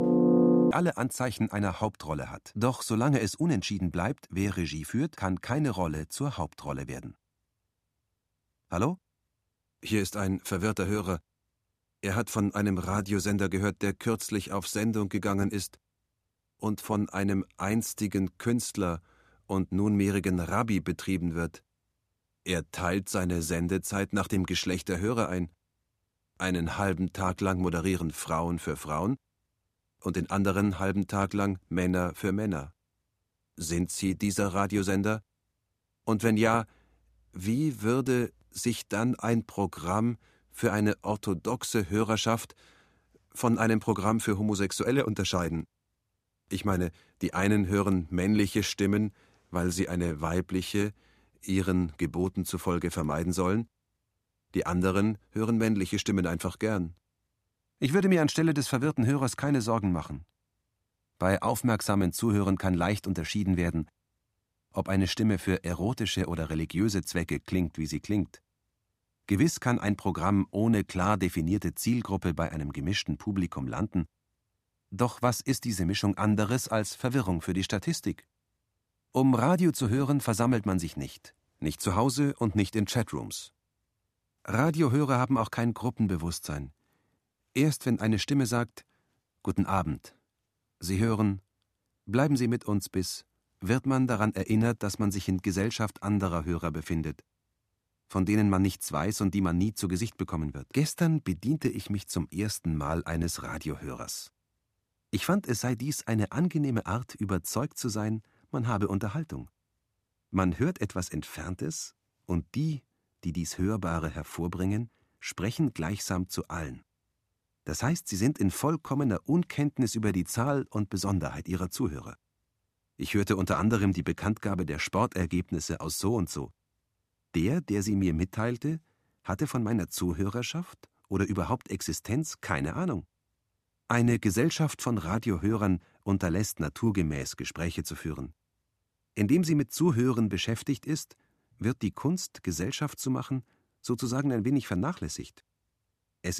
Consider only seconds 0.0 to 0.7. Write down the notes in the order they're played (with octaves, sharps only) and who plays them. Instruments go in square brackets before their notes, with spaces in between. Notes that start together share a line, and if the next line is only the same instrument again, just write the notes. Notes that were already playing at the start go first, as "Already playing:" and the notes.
Already playing: [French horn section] D3 F3 B3